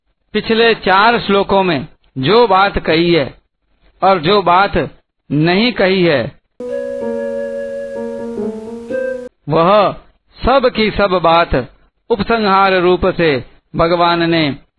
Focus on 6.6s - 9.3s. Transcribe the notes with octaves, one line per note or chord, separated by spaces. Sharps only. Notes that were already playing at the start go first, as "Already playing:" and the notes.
Already playing: B3
C#5
A#3
A#3
A#3
G#3
A3
A#3
B3 C5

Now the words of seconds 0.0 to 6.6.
पिछले चार श्लोकों में जो बात कही है और जो बात नहीं कही है,